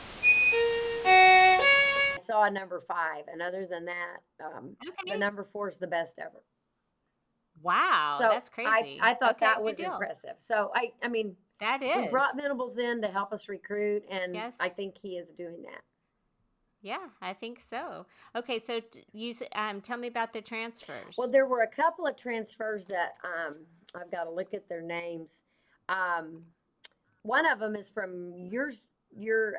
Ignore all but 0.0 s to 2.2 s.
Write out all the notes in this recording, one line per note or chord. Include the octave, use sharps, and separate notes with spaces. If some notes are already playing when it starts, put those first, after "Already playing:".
D#7
A#4
F#4
C#5